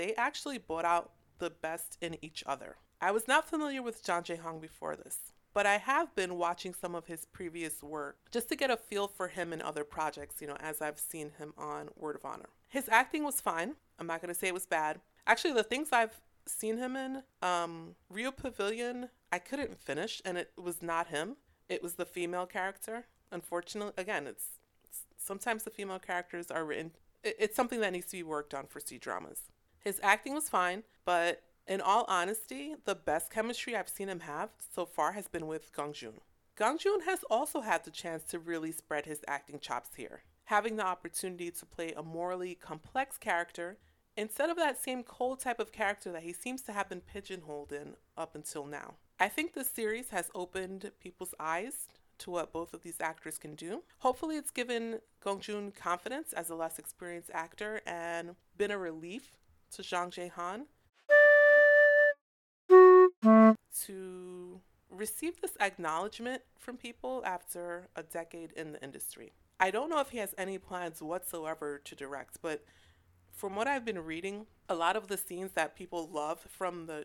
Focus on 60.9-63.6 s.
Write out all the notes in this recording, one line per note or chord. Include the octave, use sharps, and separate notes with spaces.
D5
F#4
A3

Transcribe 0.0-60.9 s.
they actually brought out the best in each other. I was not familiar with John Zhang Hong before this, but I have been watching some of his previous work just to get a feel for him in other projects, you know, as I've seen him on Word of Honor. His acting was fine. I'm not going to say it was bad. Actually, the things I've seen him in, um, Rio Pavilion, I couldn't finish, and it was not him. It was the female character. Unfortunately, again, it's, it's sometimes the female characters are written. It, it's something that needs to be worked on for C dramas. His acting was fine, but in all honesty, the best chemistry I've seen him have so far has been with Gong Jun. Gong Jun has also had the chance to really spread his acting chops here, having the opportunity to play a morally complex character instead of that same cold type of character that he seems to have been pigeonholed in up until now. I think this series has opened people's eyes to what both of these actors can do. Hopefully, it's given Gong Jun confidence as a less experienced actor and been a relief to Zhang Zhehan